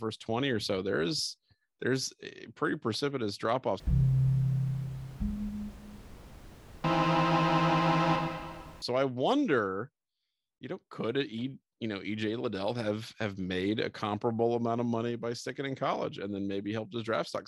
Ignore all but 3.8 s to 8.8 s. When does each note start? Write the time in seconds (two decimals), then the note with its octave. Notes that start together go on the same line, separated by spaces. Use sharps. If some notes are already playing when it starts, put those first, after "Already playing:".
3.87 C3 E3
5.20 G#3
6.84 D#3 E3 C4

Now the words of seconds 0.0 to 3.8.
first 20 or so, there's there's a pretty precipitous drop off.